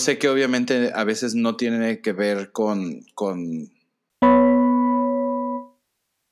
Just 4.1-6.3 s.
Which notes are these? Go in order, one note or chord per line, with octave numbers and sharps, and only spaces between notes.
B3 C#5 B5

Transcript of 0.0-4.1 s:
sé que obviamente a veces no tiene que ver con, con